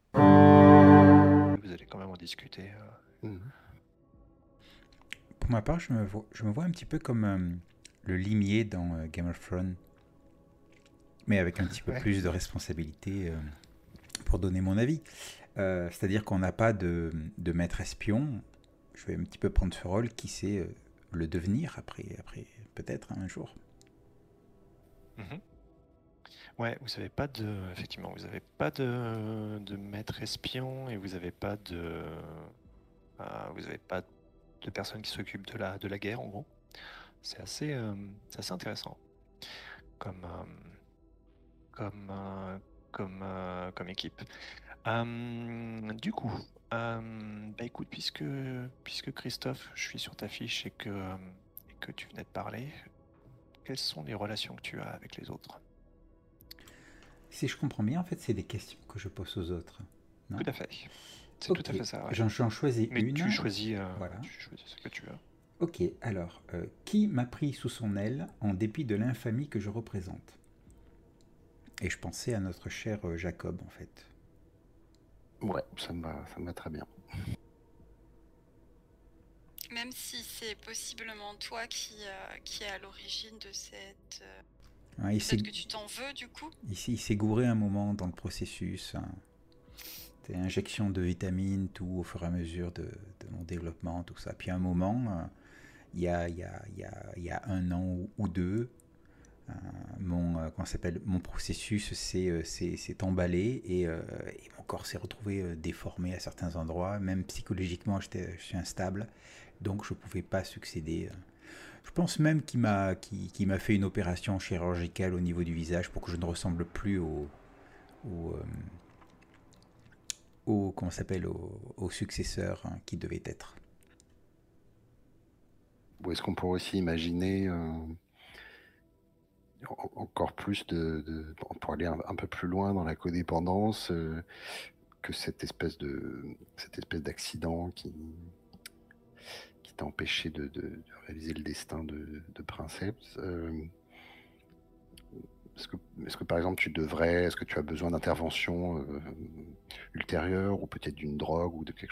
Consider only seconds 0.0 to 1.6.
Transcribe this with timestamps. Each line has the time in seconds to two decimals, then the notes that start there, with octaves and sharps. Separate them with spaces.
0.15 G2 D3